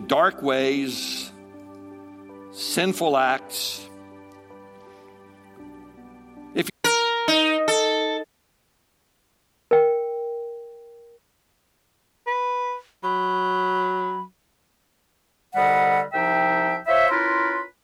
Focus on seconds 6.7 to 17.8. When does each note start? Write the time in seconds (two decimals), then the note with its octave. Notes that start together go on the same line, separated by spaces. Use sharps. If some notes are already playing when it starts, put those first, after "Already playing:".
6.84 A#4
7.28 D#4
7.68 A4
9.71 A#4 G5
12.27 B4
13.03 F#3 B5
15.55 C2 D3 G3 B4 D#5 F#5
16.13 C2 F3 D#4 E5 G5
16.87 F4 C5 C#5 E5
17.10 C#4 E4 F4 A#4 B4 C6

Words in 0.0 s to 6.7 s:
dark ways, sinful acts. If